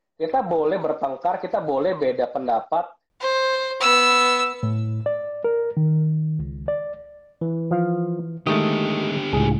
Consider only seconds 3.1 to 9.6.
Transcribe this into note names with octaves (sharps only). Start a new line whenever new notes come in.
C5
B3 E6
A2
D5
A#4
D#3
C#2
D5
E3
F3 F5
D3 D#3 G#3 A3 G4 D#6
C#2 A2 G#4